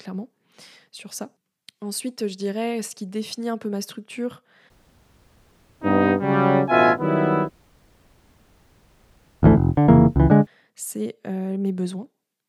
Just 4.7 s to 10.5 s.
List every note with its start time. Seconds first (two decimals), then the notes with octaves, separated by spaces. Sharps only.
5.83 G2 C3 B3 D#4
6.20 C#3 F#3 G3
6.69 A1 D2 B2 F4 E5 G#5
6.99 D#3 F#3 G3 B3 E4
9.43 G#1 D2 E3 A3
9.56 F1
9.77 D3
9.88 F1 C#3 E3 A#3
10.16 C#2 E3
10.30 D3 G#3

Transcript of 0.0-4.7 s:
clairement, sur ça. Ensuite, je dirais ce qui définit un peu ma structure,